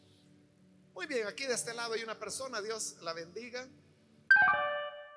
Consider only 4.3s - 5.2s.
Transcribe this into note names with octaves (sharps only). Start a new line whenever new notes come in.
G6
G#5
F#5
D6
D5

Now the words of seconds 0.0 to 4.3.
Muy bien, aquí de este lado hay una persona, Dios la bendiga.